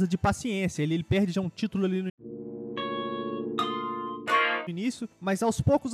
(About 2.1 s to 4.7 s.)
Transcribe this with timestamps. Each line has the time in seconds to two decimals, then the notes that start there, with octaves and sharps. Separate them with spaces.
2.21 D2 A#2
2.77 C#5
3.59 F4 C6 D#6
4.28 F3 A#3 D#4 C#6 D6 F#6